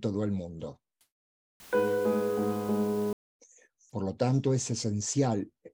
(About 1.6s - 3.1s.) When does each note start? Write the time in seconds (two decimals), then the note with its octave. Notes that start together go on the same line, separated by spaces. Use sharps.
1.73 G#2 B4
2.05 G#3
2.37 G#2
2.68 G#3